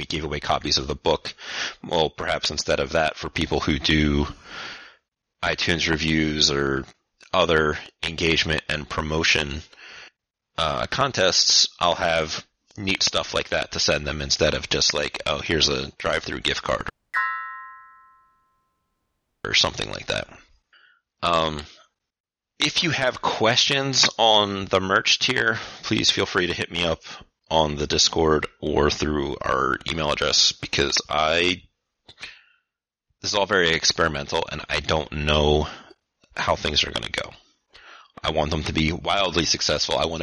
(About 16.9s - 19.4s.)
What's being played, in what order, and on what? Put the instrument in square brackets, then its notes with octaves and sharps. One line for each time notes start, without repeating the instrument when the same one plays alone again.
[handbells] C6 E6 F#6 G#6 A#6 B6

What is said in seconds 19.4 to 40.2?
or something like that. Um, if you have questions on the merch tier, please feel free to hit me up on the Discord or through our email address because I this is all very experimental and I don't know how things are going to go. I want them to be wildly successful. I want